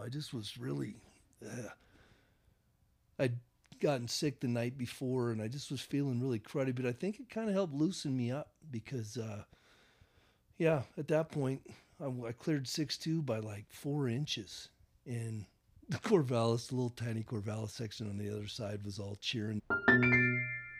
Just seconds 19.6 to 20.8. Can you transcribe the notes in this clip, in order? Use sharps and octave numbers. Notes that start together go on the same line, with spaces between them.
F6
B2 A6
D7
C7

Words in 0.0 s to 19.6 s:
I just was really. Uh, I'd gotten sick the night before and I just was feeling really cruddy, but I think it kind of helped loosen me up because, uh, yeah, at that point, I, I cleared 6'2 by like four inches. And the Corvallis, the little tiny Corvallis section on the other side was all cheering.